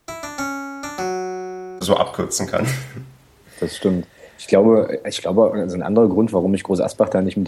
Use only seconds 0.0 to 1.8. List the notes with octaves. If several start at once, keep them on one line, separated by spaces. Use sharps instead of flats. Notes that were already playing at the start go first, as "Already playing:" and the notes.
E4
D4
C#4
D4
F#3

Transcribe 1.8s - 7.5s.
so abkürzen kann. Das stimmt. Ich glaube, ich glaube, also ein anderer Grund, warum ich Groß Asbach da nicht mit